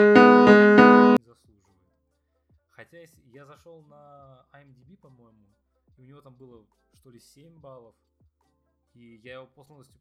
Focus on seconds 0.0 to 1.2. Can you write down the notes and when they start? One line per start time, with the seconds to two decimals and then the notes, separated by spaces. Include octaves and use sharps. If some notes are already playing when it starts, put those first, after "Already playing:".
Already playing: G#3
0.15 B3
0.47 G#3
0.78 B3